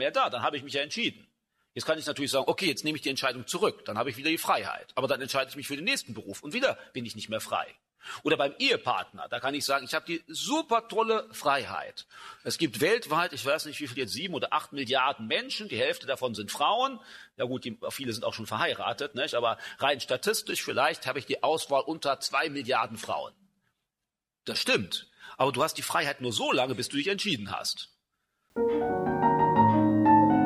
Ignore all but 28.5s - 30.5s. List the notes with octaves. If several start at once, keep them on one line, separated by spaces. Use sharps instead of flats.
A#3 A#4
D4
F#5
F#3
A#3 G5
A#3 A#5
F#3 A#5
A2 A#5
D#4
D#4
A2 A5
C4
F#5